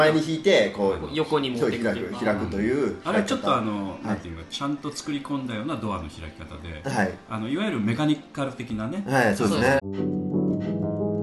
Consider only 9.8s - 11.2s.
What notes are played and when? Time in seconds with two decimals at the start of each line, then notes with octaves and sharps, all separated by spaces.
9.82 G2
9.98 D3 F#3 B3 E4
10.15 G2
10.31 D3 F#3 B3 E4
10.48 G#2
10.66 E3 G#3
10.82 G#2
11.00 E3 G#3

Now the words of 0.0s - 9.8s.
前に引いてこう横に持って開く開くという。あれはちょっとあ開の、なんていうかちゃんと作り込んだようなドアの開き方で、はい。あのいわゆるメカニカル的なね、はい、そうですね。